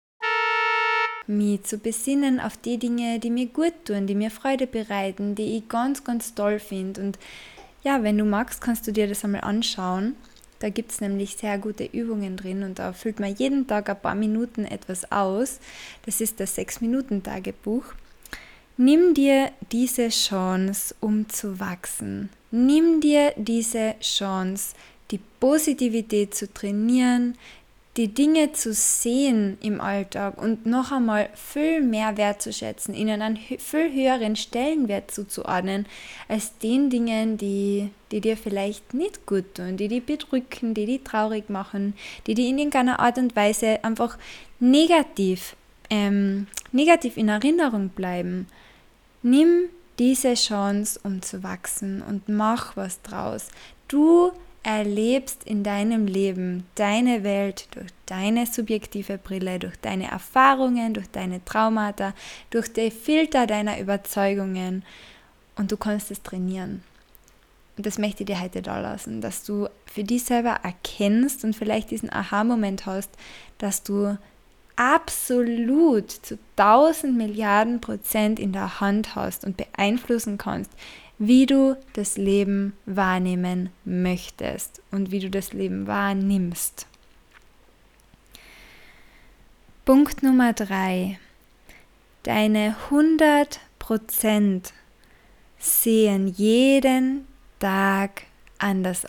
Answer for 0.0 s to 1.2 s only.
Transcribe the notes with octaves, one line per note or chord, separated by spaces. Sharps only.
A4 A#4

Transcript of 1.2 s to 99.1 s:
mich zu besinnen auf die Dinge, die mir gut tun, die mir Freude bereiten, die ich ganz, ganz toll finde. Und ja, wenn du magst, kannst du dir das einmal anschauen. Da gibt es nämlich sehr gute Übungen drin und da füllt man jeden Tag ein paar Minuten etwas aus. Das ist das Sechs-Minuten-Tagebuch. Nimm dir diese Chance, um zu wachsen. Nimm dir diese Chance, die Positivität zu trainieren, die Dinge zu sehen im Alltag und noch einmal viel mehr wertzuschätzen, ihnen einen viel höheren Stellenwert zuzuordnen, als den Dingen, die, die dir vielleicht nicht gut tun, die dich bedrücken, die dich traurig machen, die dich in irgendeiner Art und Weise einfach negativ, ähm, negativ in Erinnerung bleiben. Nimm diese Chance, um zu wachsen und mach was draus. Du erlebst in deinem Leben deine Welt durch deine subjektive Brille, durch deine Erfahrungen, durch deine Traumata, durch die Filter deiner Überzeugungen und du kannst es trainieren. Und das möchte ich dir heute da lassen, dass du für dich selber erkennst und vielleicht diesen Aha-Moment hast, dass du absolut zu 1000 Milliarden Prozent in der Hand hast und beeinflussen kannst, wie du das Leben wahrnehmen möchtest und wie du das Leben wahrnimmst. Punkt Nummer drei. Deine 100% sehen jeden Tag anders